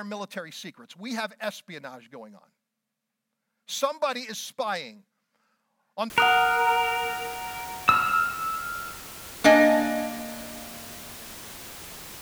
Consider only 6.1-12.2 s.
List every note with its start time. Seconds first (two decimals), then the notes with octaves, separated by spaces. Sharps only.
6.18 A#4 F#5 D#6 F#6
7.89 E6 F6
9.44 A#3 D4 D#5 G#5